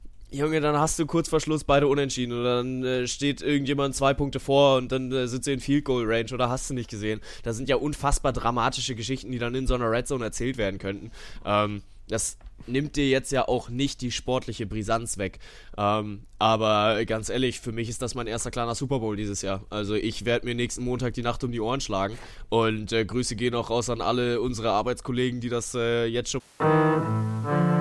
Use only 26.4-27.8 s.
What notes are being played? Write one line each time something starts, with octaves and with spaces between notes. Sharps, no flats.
D#3 E3
A2
D3 F3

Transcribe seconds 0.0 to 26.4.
Junge, dann hast du kurz vor Schluss beide unentschieden oder dann äh, steht irgendjemand zwei Punkte vor und dann äh, sitzt du in Field Goal Range oder hast du nicht gesehen. Das sind ja unfassbar dramatische Geschichten, die dann in so einer Red Zone erzählt werden könnten. Ähm, das nimmt dir jetzt ja auch nicht die sportliche Brisanz weg. Ähm, aber ganz ehrlich, für mich ist das mein erster kleiner Super Bowl dieses Jahr. Also ich werde mir nächsten Montag die Nacht um die Ohren schlagen. Und äh, Grüße gehen auch raus an alle unsere Arbeitskollegen, die das äh, jetzt schon